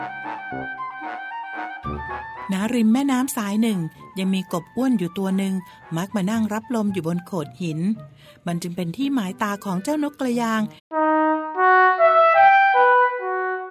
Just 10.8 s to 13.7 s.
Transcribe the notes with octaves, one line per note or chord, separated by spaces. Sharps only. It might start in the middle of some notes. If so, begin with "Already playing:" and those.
D#4
F#4
E5
G5
B4
F#4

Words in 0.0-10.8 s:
ณ ริมแม่น้ำสายหนึ่งยังมีกบอ้วนอยู่ตัวหนึ่งมักมานั่งรับลมอยู่บนโขดหินมันจึงเป็นที่หมายตาของเจ้านกกระยาง